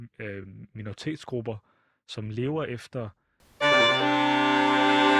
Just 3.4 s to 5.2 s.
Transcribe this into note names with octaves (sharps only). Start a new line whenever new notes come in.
D3 D5
C3
A#2
C3
D4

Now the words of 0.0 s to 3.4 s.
øh, minoritetsgrupper, som lever efter,